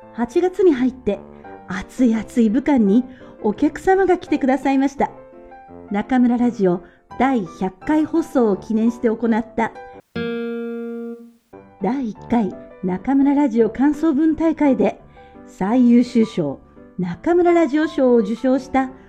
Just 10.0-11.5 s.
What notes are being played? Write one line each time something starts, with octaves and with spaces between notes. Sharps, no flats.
A#3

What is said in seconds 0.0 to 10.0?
8月に入って 暑い暑い武漢にお客様が来てくださいました。中村ラジオ 第100回放送を記念して行った